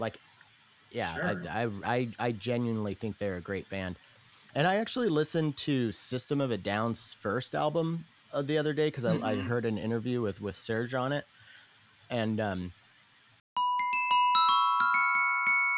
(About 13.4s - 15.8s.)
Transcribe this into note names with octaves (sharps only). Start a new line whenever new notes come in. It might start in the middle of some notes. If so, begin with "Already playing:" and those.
B5
C7
E7
B5
E6
C#6
F6
C#7
C#7
C#7